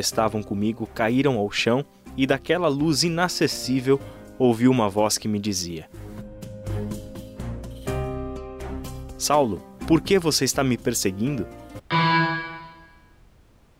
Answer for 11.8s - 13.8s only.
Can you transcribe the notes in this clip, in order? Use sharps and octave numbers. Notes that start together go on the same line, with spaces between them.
E3